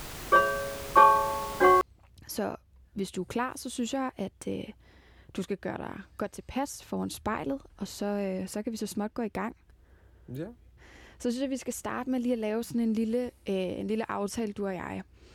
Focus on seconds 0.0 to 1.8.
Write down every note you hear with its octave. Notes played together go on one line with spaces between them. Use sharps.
G#4 C#5 E5 B5
G#4 C#5 E5 A5 C#6
D4 F#4 C#5 F#5 C#6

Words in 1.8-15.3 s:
Så hvis du er klar, så synes jeg, at øh, du skal gøre dig godt tilpas foran spejlet, og så, øh, så kan vi så småt gå i gang. Ja. Så synes jeg, at vi skal starte med lige at lave sådan en lille, øh, en lille aftale, du og jeg,